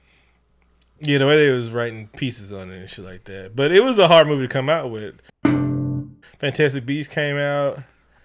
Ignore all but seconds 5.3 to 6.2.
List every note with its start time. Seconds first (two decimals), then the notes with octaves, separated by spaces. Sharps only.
5.45 F1 G2 C3 D4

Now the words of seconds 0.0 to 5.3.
Yeah, the way they was writing pieces on it and shit like that. But it was a hard movie to come out with.